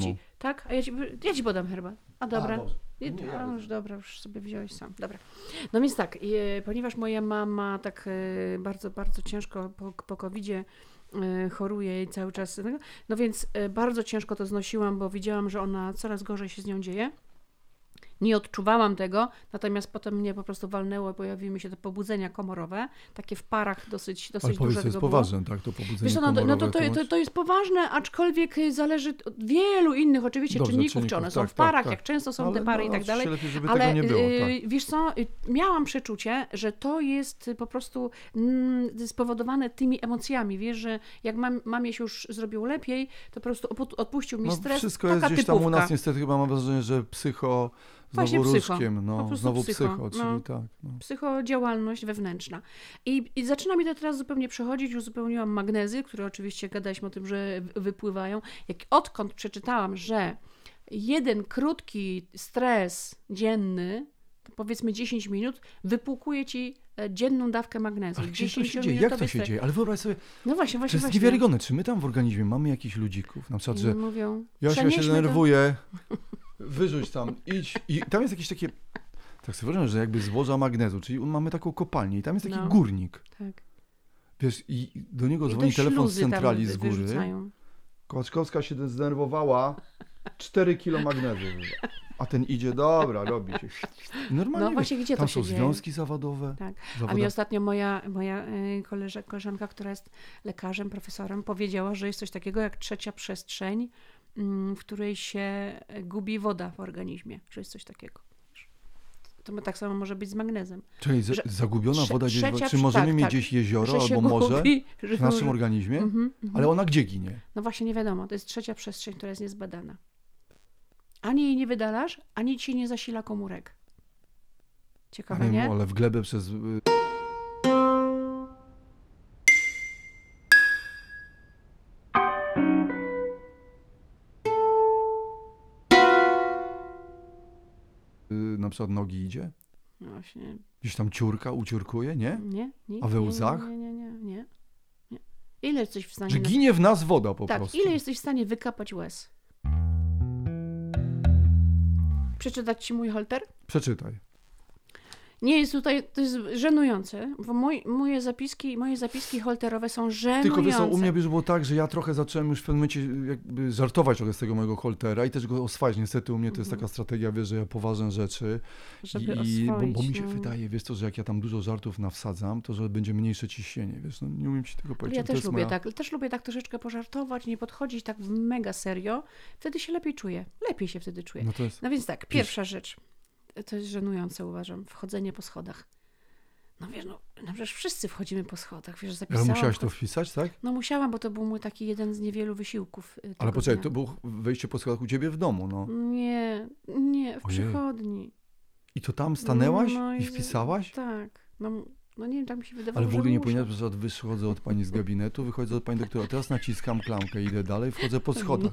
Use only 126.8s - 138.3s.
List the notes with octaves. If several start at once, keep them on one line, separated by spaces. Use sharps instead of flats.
A#4
C4
C7
G#6
G4 F#5 G5 C6 D#6
D5
F#3 C#4 D#4
B4
A4
F4 F#4 B4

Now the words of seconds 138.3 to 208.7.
na przykład nogi idzie? No właśnie, Gdzieś tam ciurka, uciurkuje, nie? nie, nie. A we łzach? Nie, nie, nie, nie. nie. Ile jesteś w stanie... Że ginie w nas woda po Tak, prostu. ile jesteś w stanie wykapać łez? Przeczytać ci mój holter? Przeczytaj. Nie jest tutaj, to jest żenujące, bo moje zapiski, moje zapiski holterowe są żenujące. Tylko wiesz, u mnie już było tak, że ja trochę zacząłem już w pewnym momencie jakby żartować trochę z tego mojego holtera i też go oswajać. Niestety u mnie to jest Mhm. taka strategia, wiesz, że ja poważne rzeczy żeby i bo, bo oswoić, mi się no. wydaje, wiesz to, że jak ja tam dużo żartów nawsadzam, to że będzie mniejsze ciśnienie, wiesz, no nie umiem ci tego powiedzieć. ja też lubię moja... tak, też lubię tak troszeczkę pożartować, nie podchodzić tak mega serio. Wtedy się lepiej czuję. Lepiej się wtedy czuję. No to jest... No więc tak, pierwsza rzecz. To jest żenujące, uważam. Wchodzenie po schodach. No wiesz, no, no przecież wszyscy wchodzimy po schodach, wiesz, Ale zapisałam. musiałaś to wpisać, tak? No musiałam, bo to był mój taki jeden z niewielu wysiłków. y, Ale poczekaj, dnia. to było wejście po schodach u ciebie w domu, no. Nie, nie, w Ojej. przychodni. I to tam stanęłaś No i i- wpisałaś? Tak. No, no nie wiem, tak mi się wydawało, Ale w ogóle nie powinnaś, że wychodzę od pani z gabinetu, wychodzę od pani doktora, teraz naciskam klamkę, idę dalej, wchodzę po schodach.